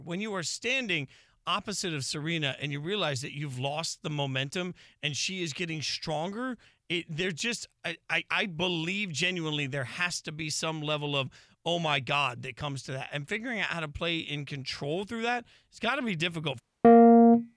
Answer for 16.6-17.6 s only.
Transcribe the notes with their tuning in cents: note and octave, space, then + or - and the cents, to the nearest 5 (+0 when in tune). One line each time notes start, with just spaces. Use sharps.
A#3 -5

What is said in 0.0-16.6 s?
When you are standing opposite of Serena and you realize that you've lost the momentum and she is getting stronger it, they're just I, I, I believe genuinely there has to be some level of oh my god that comes to that. And figuring out how to play in control through that it's got to be difficult